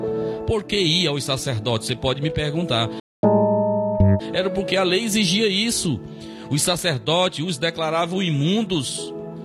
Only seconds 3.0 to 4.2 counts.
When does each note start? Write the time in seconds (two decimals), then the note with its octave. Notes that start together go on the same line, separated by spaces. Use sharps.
3.23 A2 G3 G#3 D#5 A5 A#5
4.00 G2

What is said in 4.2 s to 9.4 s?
Era porque a lei exigia isso. Os sacerdotes os declaravam imundos